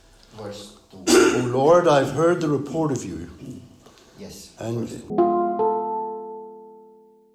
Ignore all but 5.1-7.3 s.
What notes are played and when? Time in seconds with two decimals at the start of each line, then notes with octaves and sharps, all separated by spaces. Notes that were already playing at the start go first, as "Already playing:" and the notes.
Already playing: F3 G#3 B3
5.18 F4
5.59 A4